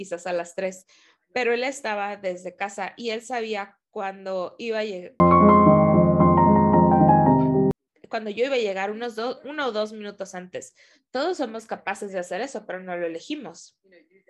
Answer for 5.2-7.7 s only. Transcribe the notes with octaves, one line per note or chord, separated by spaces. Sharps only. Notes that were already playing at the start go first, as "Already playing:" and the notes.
Already playing: F2 C6
C#6
G#3
C6
D#3
F2
F2 C6
A#5
G#3
A#5
F2 A#5
G5
D#3
G#5
C3 A#5
G3